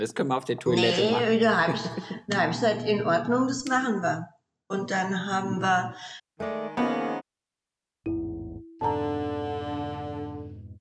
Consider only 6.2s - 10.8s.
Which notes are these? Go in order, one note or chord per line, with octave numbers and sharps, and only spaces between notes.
D#3 G#3 A3 D5
D#3 F3 G#3 A#3 B3 C#4 F#5
A1 E2 G#2 E4
F2 G#2 B2 D3 A5 A#5